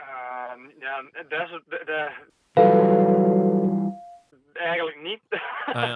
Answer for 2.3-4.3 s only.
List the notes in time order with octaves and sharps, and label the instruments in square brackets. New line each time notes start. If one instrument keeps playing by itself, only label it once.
[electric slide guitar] E3 G3 F4 [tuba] F#3 [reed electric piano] A4 B4 [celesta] F5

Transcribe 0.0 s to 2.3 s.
Uh, ja, dat is dat,